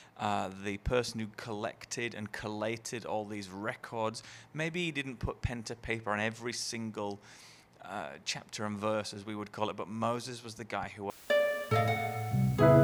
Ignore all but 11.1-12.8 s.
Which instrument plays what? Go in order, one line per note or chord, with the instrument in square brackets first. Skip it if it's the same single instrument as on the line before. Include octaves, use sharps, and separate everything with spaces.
[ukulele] D5
[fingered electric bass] A2 [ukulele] A4 D#5 F5
[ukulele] F#5
[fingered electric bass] C#2 C3 G3
[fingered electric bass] F2 A#2 C#3 [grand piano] B3 E4 B4 [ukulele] G#4